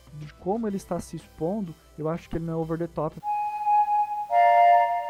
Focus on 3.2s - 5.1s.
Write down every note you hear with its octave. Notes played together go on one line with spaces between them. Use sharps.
G#5
D5 F5 A#5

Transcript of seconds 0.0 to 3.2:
de como ele está se expondo, eu acho que ele não é over the top,